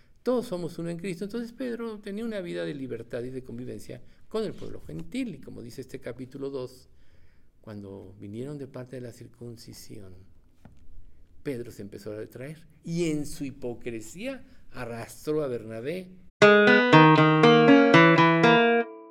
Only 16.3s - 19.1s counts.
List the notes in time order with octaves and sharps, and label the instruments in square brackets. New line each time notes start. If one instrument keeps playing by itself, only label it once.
[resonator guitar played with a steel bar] G#3
B3
D#3
D#3
A#3
C#4
E3
E3
A#3